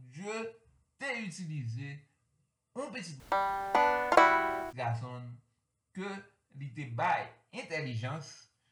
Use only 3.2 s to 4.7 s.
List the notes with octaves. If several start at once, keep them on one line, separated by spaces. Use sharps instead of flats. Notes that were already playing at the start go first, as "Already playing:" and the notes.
G3
B3 D4
F4
G3 E4 F#4